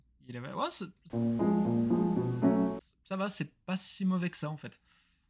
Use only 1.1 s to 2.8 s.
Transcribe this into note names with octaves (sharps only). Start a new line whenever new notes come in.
A#2
F3 G#3
A#2
F3 G#3
B2
F#3 A3 C#4 F#4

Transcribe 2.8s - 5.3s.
ça va, c'est pas si mauvais que ça en fait.